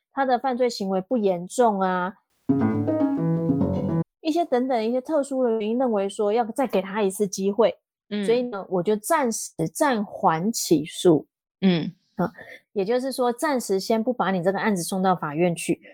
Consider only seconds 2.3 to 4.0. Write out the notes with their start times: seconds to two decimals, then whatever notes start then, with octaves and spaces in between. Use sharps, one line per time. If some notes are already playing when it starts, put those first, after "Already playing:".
2.49 C#3
2.61 A2
2.73 D3
2.88 D#4
3.00 C#4
3.17 E3
3.36 E3
3.49 C#3
3.61 F#1
3.77 G1
3.89 E3